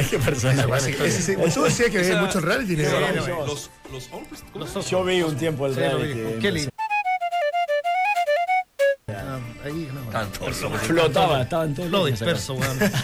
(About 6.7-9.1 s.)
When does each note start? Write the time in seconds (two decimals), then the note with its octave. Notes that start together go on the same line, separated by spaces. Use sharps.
6.79 A5
6.90 G#5
7.05 F#5
7.21 F5
7.31 F5
7.42 D5
7.53 F5
7.68 D5
7.84 F5
7.95 F#5
8.05 G#5
8.15 F5
8.27 D5
8.37 F5
8.48 F#5
8.79 C#5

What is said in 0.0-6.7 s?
Qué ese- Tú decías que había Esa- muchos reality. los- sí. Los los Allstars, ¿cómo se Los Yo vi un tiempo el reality.